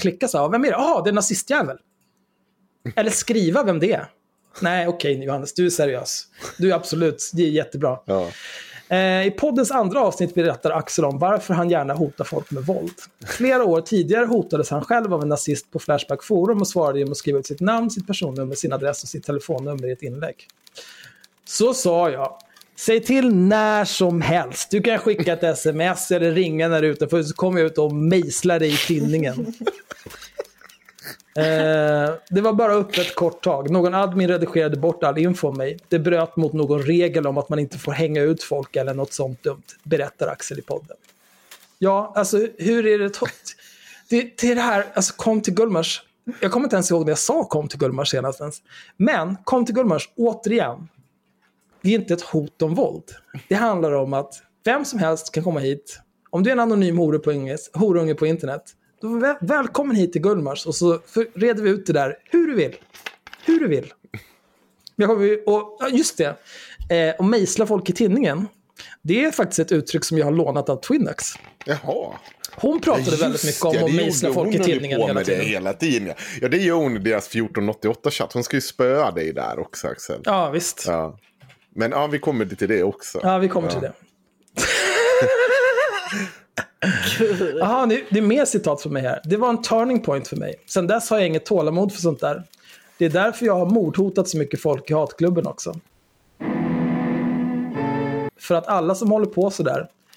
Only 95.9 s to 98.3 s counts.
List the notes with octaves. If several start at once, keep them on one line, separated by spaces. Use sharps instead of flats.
D3 E3 F3 G#3 B3
A#2 C#3 A4